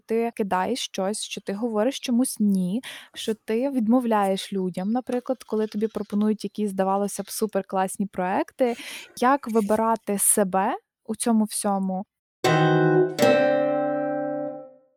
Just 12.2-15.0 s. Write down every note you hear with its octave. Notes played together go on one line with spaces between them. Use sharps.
D#3 E3 F#4 C5
D3 C4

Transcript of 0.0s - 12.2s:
ти кидаєш щось, що ти говориш чомусь ні, що ти відмовляєш людям, наприклад, коли тобі пропонують якісь, здавалося б, суперкласні проекти, як вибирати себе у цьому всьому.